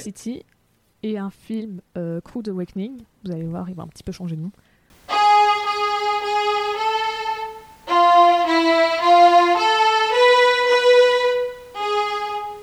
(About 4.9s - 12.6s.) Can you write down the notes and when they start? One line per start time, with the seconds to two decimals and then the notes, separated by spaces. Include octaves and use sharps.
5.10 G#4
5.66 G#4
6.22 G#4
6.77 A4
7.89 F4
8.46 E4
9.01 F4
9.57 A4
10.13 B4
10.68 B4
11.80 G#4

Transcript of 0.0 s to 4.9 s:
City et un film euh, Crude Awakening. Vous allez voir, il va un petit peu changer de nom.